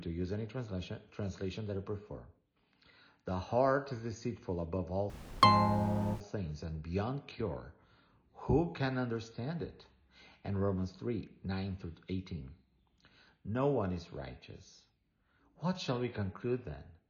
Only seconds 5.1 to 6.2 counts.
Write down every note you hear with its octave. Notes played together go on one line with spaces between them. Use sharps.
F2 G#2 A5 C6